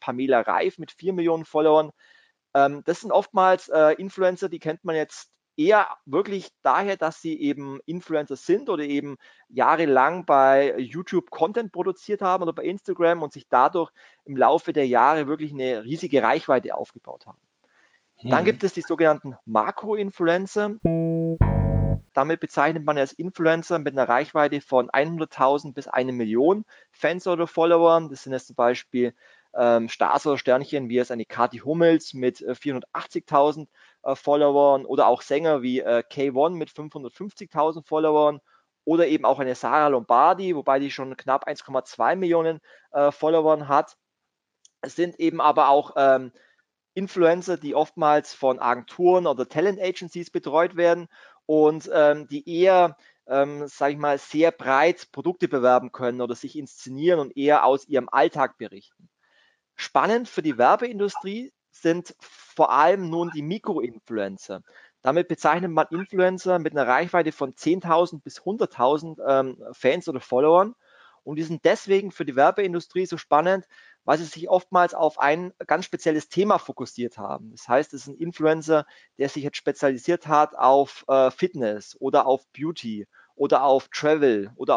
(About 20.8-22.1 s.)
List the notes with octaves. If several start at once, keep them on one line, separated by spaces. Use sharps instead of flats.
E3
G1 F#2 A2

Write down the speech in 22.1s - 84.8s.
Damit bezeichnet man als Influencer mit einer Reichweite von 100.000 bis eine Million Fans oder Followern. Das sind jetzt zum Beispiel ähm, Stars oder Sternchen wie es eine Kati Hummels mit äh, 480.000 äh, Followern oder auch Sänger wie äh, K1 mit 550.000 Followern oder eben auch eine Sarah Lombardi, wobei die schon knapp 1,2 Millionen äh, Followern hat. Es sind eben aber auch ähm, Influencer, die oftmals von Agenturen oder Talent Agencies betreut werden und ähm, die eher, ähm, sage ich mal, sehr breit Produkte bewerben können oder sich inszenieren und eher aus ihrem Alltag berichten. Spannend für die Werbeindustrie sind vor allem nun die Mikroinfluencer. Damit bezeichnet man Influencer mit einer Reichweite von 10.000 bis 100.000 ähm, Fans oder Followern. Und die sind deswegen für die Werbeindustrie so spannend, weil sie sich oftmals auf ein ganz spezielles Thema fokussiert haben. Das heißt, es ist ein Influencer, der sich jetzt spezialisiert hat auf äh, Fitness oder auf Beauty oder auf Travel oder